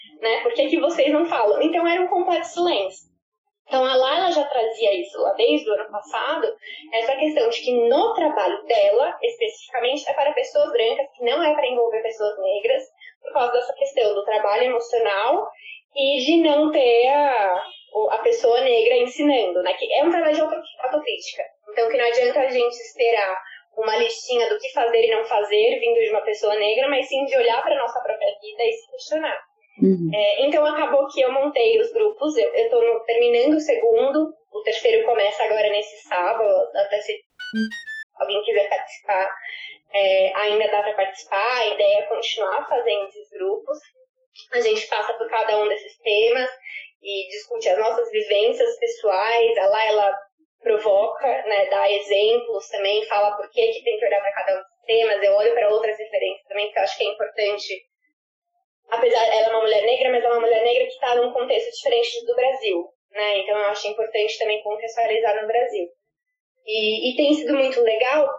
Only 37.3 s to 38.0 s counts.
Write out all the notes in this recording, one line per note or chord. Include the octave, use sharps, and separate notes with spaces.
F#6
A3 G6
A#6
A6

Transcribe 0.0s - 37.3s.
né? Por que, que vocês não falam? Então era um completo silêncio. Então a Laila já trazia isso lá desde o ano passado, essa questão de que no trabalho dela, especificamente, é para pessoas brancas, que não é para envolver pessoas negras, por causa dessa questão do trabalho emocional e de não ter a, a pessoa negra ensinando, né? Que é um trabalho de autocrítica. Então que não adianta a gente esperar uma listinha do que fazer e não fazer vindo de uma pessoa negra, mas sim de olhar para a nossa própria vida e se questionar. Uhum. É, então acabou que eu montei os grupos, eu estou terminando o segundo, o terceiro começa agora nesse sábado, até se